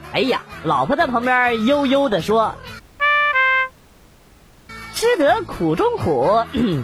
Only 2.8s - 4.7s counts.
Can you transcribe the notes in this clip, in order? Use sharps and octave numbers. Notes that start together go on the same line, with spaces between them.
D5
C5